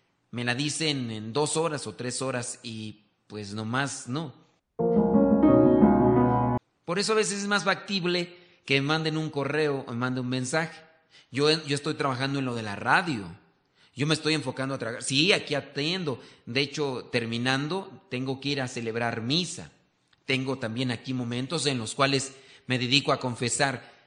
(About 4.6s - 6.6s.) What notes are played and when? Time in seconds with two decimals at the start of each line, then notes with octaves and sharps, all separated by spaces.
4.79 F3 A#3 F4
4.96 C#2
5.13 C#2 C#4
5.31 C#2
5.43 D#4
5.48 B2 C#4
5.65 B2
5.82 C#2
5.99 B2
6.16 B3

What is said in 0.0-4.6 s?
me la dicen en dos horas o tres horas y pues nomás no.